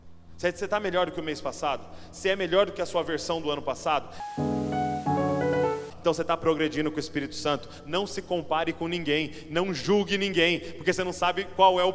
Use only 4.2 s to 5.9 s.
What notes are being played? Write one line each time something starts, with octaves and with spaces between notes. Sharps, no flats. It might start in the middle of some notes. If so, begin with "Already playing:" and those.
Already playing: G#5
E2 D3 G#3 B3
F#5
F#2 D3 F#3 G#5
C#5
C#5
B4
B4
A4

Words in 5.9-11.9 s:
Então você está progredindo com o Espírito Santo. Não se compare com ninguém, não julgue ninguém, porque você não sabe qual é o